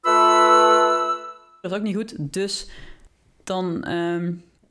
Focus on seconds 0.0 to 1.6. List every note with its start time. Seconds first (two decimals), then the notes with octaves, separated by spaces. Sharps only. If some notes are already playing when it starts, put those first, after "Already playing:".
0.04 A3 F4 B4 B5 E6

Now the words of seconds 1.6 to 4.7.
is ook niet goed, dus dan, um,